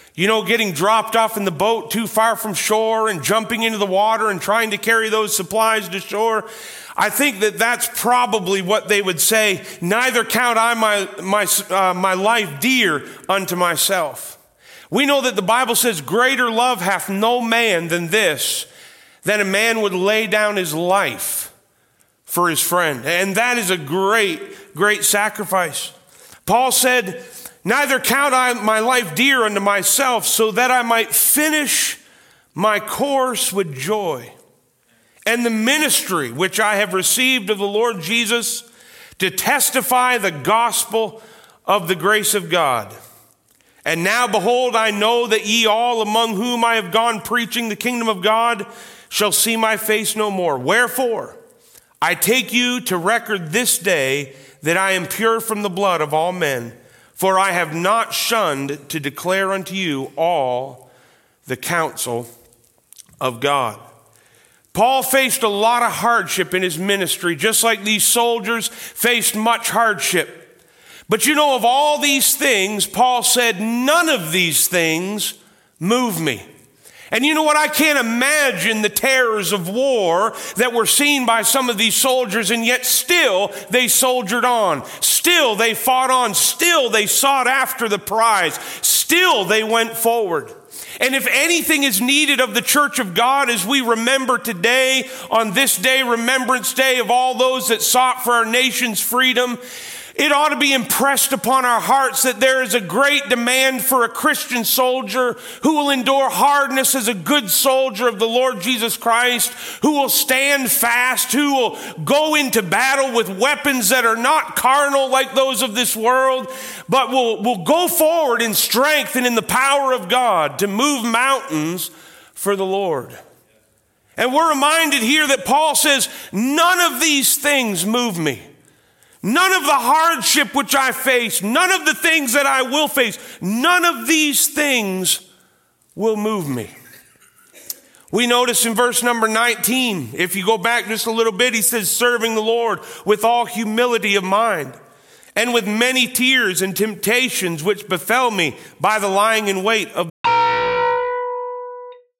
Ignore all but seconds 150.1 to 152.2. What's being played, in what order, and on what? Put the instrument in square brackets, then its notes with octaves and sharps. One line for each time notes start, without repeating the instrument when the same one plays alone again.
[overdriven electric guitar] B4 A#5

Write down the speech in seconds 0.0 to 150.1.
you know, getting dropped off in the boat too far from shore and jumping into the water and trying to carry those supplies to shore, I think that that's probably what they would say. Neither count I my, my, uh, my life dear unto myself. We know that the Bible says, Greater love hath no man than this, that a man would lay down his life for his friend. And that is a great, great sacrifice. Paul said, Neither count I my life dear unto myself, so that I might finish my course with joy. And the ministry which I have received of the Lord Jesus to testify the gospel of the grace of God. And now, behold, I know that ye all among whom I have gone preaching the kingdom of God shall see my face no more. Wherefore, I take you to record this day that I am pure from the blood of all men, for I have not shunned to declare unto you all the counsel of God. Paul faced a lot of hardship in his ministry, just like these soldiers faced much hardship. But you know, of all these things, Paul said, none of these things move me. And you know what? I can't imagine the terrors of war that were seen by some of these soldiers, and yet still they soldiered on. Still they fought on. Still they sought after the prize. Still they went forward. And if anything is needed of the church of God as we remember today, on this day, Remembrance Day, of all those that sought for our nation's freedom, it ought to be impressed upon our hearts that there is a great demand for a Christian soldier who will endure hardness as a good soldier of the Lord Jesus Christ, who will stand fast, who will go into battle with weapons that are not carnal like those of this world, but will, will go forward in strength and in the power of God to move mountains for the Lord. And we're reminded here that Paul says, none of these things move me. None of the hardship which I face, none of the things that I will face, none of these things will move me. We notice in verse number 19, if you go back just a little bit, he says, serving the Lord with all humility of mind and with many tears and temptations which befell me by the lying in wait of